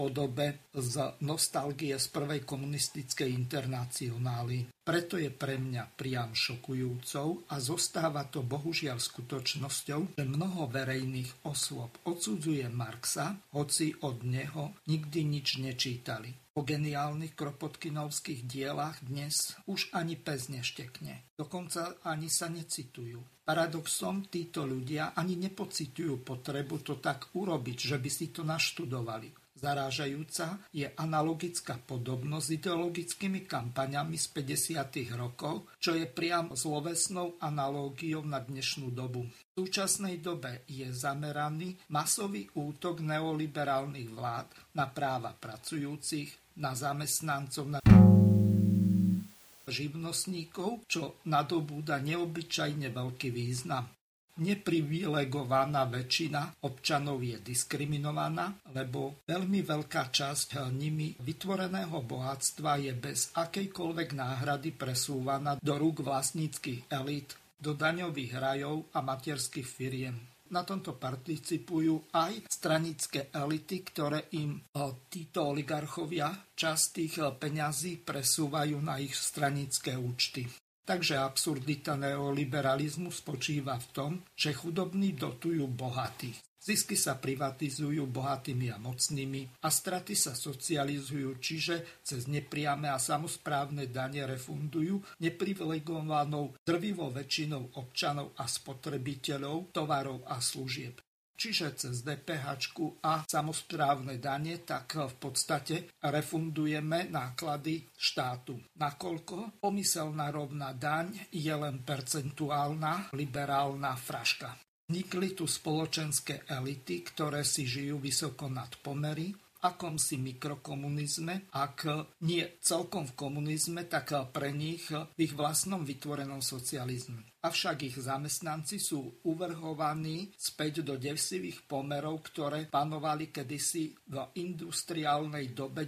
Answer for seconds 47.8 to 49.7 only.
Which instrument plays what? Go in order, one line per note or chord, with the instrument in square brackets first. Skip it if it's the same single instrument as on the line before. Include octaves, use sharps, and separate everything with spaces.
[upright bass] G#2 F#3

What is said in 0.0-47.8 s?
podobe z nostalgie z prvej komunistickej internacionály. Preto je pre mňa priam šokujúcou a zostáva to bohužiaľ skutočnosťou, že mnoho verejných osôb odsudzuje Marxa, hoci od neho nikdy nič nečítali. Po geniálnych kropotkinovských dielach dnes už ani pes neštekne. Dokonca ani sa necitujú. Paradoxom títo ľudia ani nepocitujú potrebu to tak urobiť, že by si to naštudovali. Zarážajúca je analogická podobnosť s ideologickými kampaňami z 50. rokov, čo je priam zlovesnou analógiou na dnešnú dobu. V súčasnej dobe je zameraný masový útok neoliberálnych vlád na práva pracujúcich, na zamestnancov, na